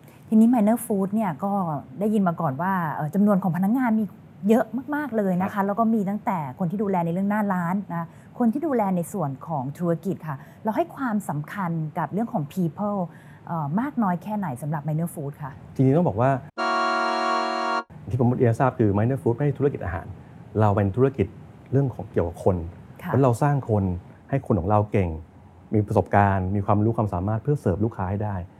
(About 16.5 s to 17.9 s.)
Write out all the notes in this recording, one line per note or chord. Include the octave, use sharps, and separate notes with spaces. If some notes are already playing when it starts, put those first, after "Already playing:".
A#3 E4 F#4 A#4 C#5 F6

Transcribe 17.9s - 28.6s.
ที่ผมเรียนทราบคือ Miner Food ไม่ใช่ธุรกิจอาหาร เราเป็นธุรกิจเรื่องของเกี่ยวกับคนค่ะเพราะเราสร้างคนให้คนของเราเก่งมีประสบการณ์ มีความรู้ความสามารถเพื่อเสิร์ฟลูกค้าให้ได้